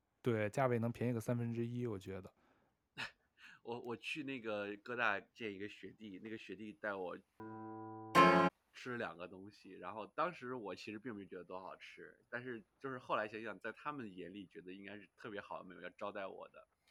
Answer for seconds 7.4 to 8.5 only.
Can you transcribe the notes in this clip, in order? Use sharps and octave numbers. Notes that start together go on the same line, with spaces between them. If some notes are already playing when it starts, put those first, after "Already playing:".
Already playing: A2
F#2 F3 A3 C#4